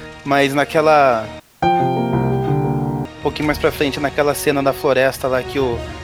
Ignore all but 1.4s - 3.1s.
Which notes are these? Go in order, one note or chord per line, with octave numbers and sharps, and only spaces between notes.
F3 G5
C3
A#3
C2
G3
D3
A#3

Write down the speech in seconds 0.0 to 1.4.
Mas naquela.